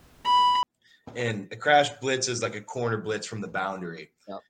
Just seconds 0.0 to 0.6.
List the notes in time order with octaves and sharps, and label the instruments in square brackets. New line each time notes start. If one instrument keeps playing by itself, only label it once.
[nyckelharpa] B5